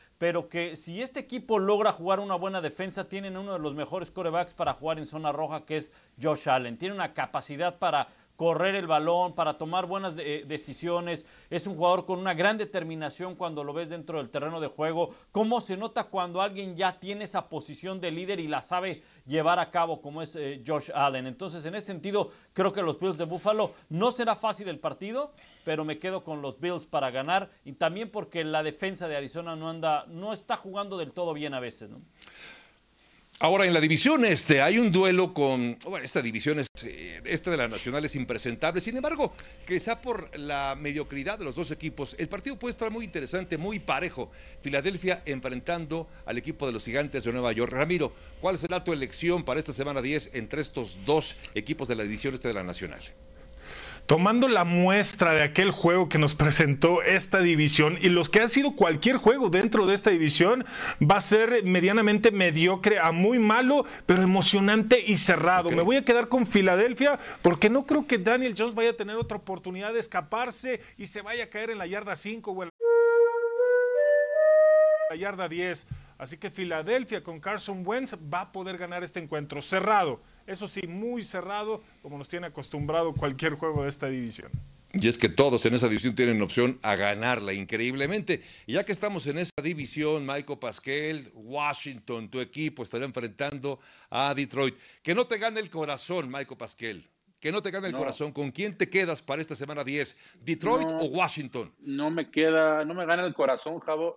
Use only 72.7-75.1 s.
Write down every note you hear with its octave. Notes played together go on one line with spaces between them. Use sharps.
A#4
B4
D5
D#5